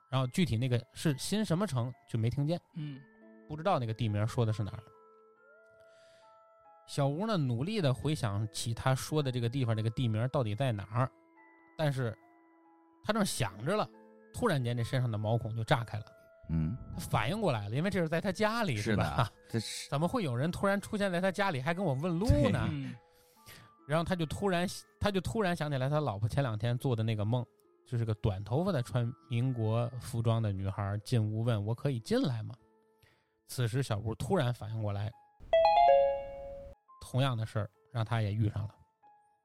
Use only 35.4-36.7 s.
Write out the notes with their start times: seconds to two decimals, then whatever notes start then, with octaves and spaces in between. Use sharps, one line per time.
35.53 E5
35.65 G#5
35.76 F5
35.88 C#5